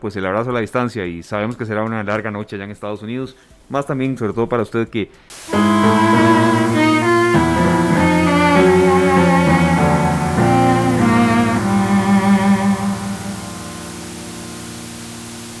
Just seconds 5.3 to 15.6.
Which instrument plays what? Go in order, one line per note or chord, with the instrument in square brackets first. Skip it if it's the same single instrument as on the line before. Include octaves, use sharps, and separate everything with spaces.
[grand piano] G#2 G#3 [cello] E4
[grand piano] A2 A3
A#2 A#3
[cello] D#4
F4
[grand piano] E2 E3 [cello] E4
[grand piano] F3
E2 E3
E3
[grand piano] F2 F3 [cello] D#4
[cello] D4
[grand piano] F#2 F#3 [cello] C#4
[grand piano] F2 F3
E2 E3
D2 D3
[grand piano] A#1 A#2 [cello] C4
[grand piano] G#2 [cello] A#3
[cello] G3